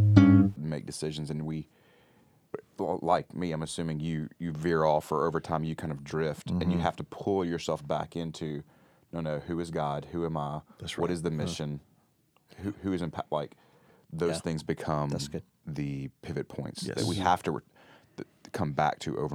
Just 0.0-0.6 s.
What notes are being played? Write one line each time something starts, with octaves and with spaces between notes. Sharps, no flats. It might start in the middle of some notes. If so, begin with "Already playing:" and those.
Already playing: G#2
G2 C#4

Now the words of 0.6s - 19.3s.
make decisions. And we like me I'm assuming you you veer off or over time you kind of drift and you mm-hmm. have to pull yourself back into no no who is God? Who am I? That's right. is the uh-huh. mission? Who who is impact like those Yeah. things become That's good. the pivot points that Yes. we have to re- th- come back to over